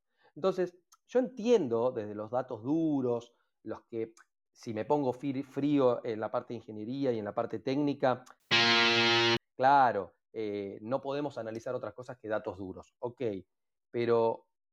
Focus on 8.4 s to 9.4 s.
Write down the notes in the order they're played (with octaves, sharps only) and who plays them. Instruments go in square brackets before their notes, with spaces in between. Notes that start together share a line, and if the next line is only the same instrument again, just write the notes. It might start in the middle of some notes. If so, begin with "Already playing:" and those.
[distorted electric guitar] A#2 A#3